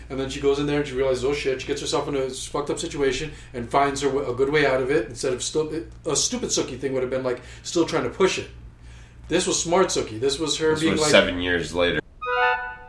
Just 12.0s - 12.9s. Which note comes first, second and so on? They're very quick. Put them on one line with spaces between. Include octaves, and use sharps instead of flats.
D#6 B4 F6 F#5 A5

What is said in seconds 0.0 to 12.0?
And then she goes in there and she realizes, oh shit, she gets herself in a fucked up situation and finds her a good way out of it. Instead of still uh, a stupid Sookie thing would have been like still trying to push it. This was smart Sookie. This was her This being was like, seven years later.